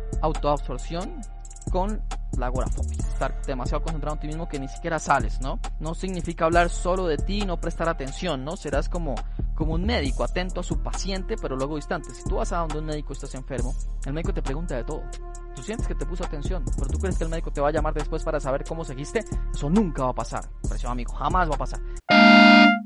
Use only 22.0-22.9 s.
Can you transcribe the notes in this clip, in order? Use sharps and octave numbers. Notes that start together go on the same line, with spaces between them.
G#3 A#3 D4 D#5 F5